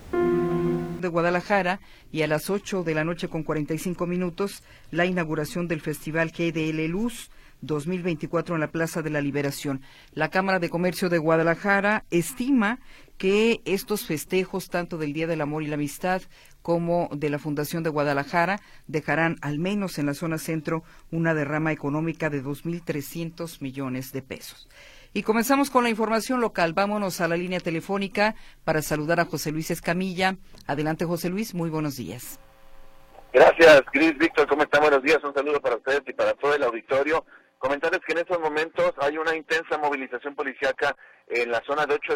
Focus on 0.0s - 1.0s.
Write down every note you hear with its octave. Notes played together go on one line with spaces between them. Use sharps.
E3 F3 B3 F4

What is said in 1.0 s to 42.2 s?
de Guadalajara y a las ocho de la noche con 45 minutos la inauguración del Festival GDL Luz 2024 en la Plaza de la Liberación. La Cámara de Comercio de Guadalajara estima que estos festejos, tanto del Día del Amor y la Amistad como de la Fundación de Guadalajara, dejarán al menos en la zona centro una derrama económica de 2.300 millones de pesos. Y comenzamos con la información local. Vámonos a la línea telefónica para saludar a José Luis Escamilla. Adelante, José Luis. Muy buenos días. Gracias, Cris. Víctor, ¿cómo están? Buenos días. Un saludo para ustedes y para todo el auditorio. Comentarles que en estos momentos hay una intensa movilización policiaca en la zona de 8